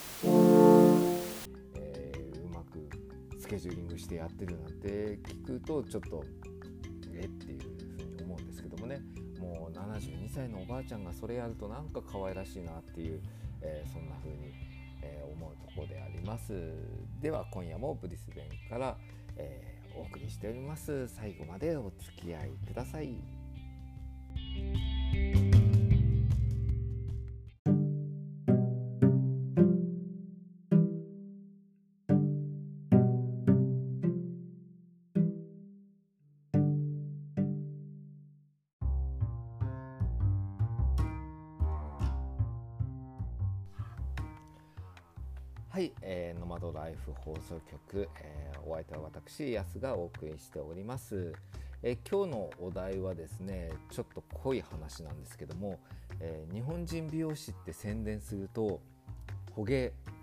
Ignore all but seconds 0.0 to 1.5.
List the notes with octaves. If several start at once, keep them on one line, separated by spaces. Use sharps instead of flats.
D3 F3 A3